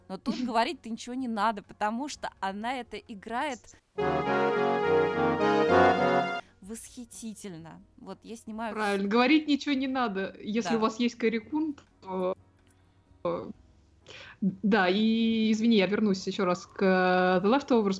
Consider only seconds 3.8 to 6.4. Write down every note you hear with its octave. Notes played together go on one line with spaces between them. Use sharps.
D#2 C#3 F#3 G#4
C#3 G#3 C#4 F#4 A#4
C#3 F#3 A#3 G#4
F#2 D#3 F#3 A#4
F2 D#3 A#3
C#3 G#3 D#4 G#4 D#5
F#2 F3 B3 F#4 F5
C#3 F#3 B3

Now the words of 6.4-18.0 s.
восхитительно. Вот я снимаю... Правильно, говорить ничего не надо. Если Да. у вас есть Карикун, то... э, Да, и извини, я вернусь еще раз к э, The Leftovers.